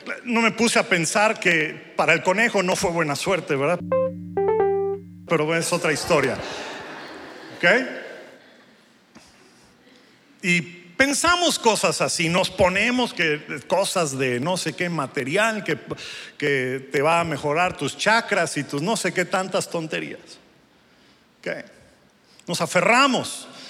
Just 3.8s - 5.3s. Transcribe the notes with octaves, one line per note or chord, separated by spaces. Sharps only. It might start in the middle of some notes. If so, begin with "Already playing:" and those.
Already playing: G2 F3 D4
C5
G4
A4
G4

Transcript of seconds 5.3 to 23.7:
Pero es otra historia, ¿ok? Y Pensamos cosas así, nos ponemos que cosas de no sé qué material que, que te va a mejorar tus chakras y tus no sé qué tantas tonterías. Nos aferramos